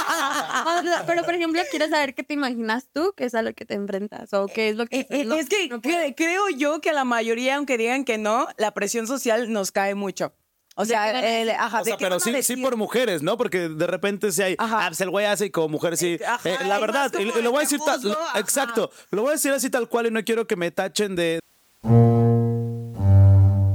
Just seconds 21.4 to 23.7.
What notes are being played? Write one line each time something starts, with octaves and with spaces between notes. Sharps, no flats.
A#2
G2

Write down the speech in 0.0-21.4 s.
O sea, Pero, por ejemplo, quiero saber qué te imaginas tú que es a lo que te enfrentas o qué es lo que... Eh, eh, lo- es que no creo yo que a la mayoría, aunque digan que no, la presión social nos cae mucho. O ¿De sea, el- ajá, O ¿de sea, pero sí, sí por mujeres, ¿no? Porque de repente si hay, Ajá. ah, pues el güey hace y como mujer sí. Ajá, Eh, la y verdad, y, y lo voy a decir tal, exacto, lo voy a decir así tal cual y no quiero que me tachen de,